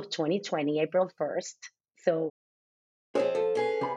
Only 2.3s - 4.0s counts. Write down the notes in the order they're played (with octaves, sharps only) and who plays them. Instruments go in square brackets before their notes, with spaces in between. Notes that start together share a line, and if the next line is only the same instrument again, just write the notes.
[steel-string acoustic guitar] F3 G#3 C4 [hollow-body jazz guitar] G#4 C#5
[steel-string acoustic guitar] F3 [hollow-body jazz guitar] A4
[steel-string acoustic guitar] C#4 G#4 B4
[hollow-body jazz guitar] C3 B5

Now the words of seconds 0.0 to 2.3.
of 2020, April 1st. So